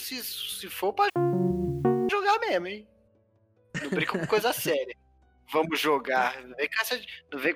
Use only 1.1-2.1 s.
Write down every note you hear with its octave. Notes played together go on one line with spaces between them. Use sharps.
C#3 F4
F#3
D#2
C#3
A#3 F#4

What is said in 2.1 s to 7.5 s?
jogar mesmo, hein? Não brinca com coisa séria. Vamos jogar. Não vem com essa, não vem